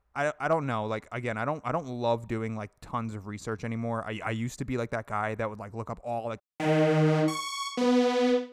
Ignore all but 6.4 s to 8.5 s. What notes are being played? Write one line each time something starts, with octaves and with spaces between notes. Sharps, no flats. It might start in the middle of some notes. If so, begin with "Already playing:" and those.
D#3
C#6
B3